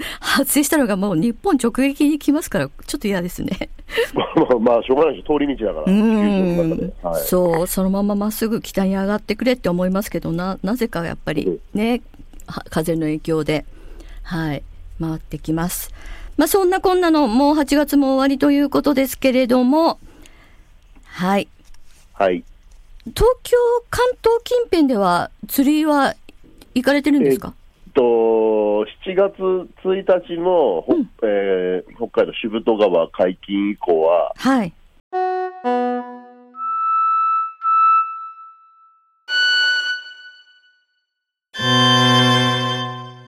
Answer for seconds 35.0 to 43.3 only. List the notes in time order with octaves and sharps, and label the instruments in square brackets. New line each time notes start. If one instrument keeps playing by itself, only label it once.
[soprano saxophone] F#4
B3
[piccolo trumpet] E6
E6
[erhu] F#6
[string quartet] B2 C5 G6 A6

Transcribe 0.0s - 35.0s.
発生したのがもう日本直撃に来ますから、ちょっと嫌ですね。まあ、まあ、しょうがないです、通り道だから、うんで。はい、そう、そのまままっすぐ北に上がってくれって思いますけど、な、なぜかやっぱりね、は風の影響で、はい、回ってきます。まあそんなこんなの、もう8月も終わりということですけれども、はい。はい。東京、関東近辺では釣りは行かれてるんですか？と 7月 1日の、ほえー北海道渋戸川解禁以降は、はい。